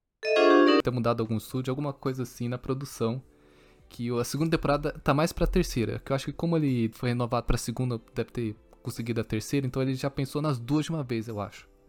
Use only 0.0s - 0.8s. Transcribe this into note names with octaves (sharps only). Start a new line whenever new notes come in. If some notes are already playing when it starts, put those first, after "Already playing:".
A4 D#5 E5
D4 F4 G#4 C5 F#5 C#6
D4 G4 F#5
C#4 D#4 A#4 D5